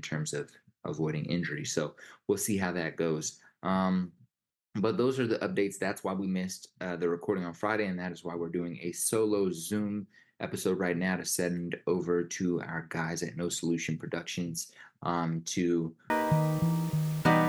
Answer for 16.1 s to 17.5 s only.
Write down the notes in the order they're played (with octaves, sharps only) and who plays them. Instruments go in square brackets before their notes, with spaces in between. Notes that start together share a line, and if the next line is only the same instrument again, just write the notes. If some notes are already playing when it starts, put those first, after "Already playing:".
Already playing: [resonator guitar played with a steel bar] A#3 D#4 G4 B4 D#5
[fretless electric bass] D#3
E3
D#3
[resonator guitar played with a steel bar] B2 G3 B3 D#4 G4 [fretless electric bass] E3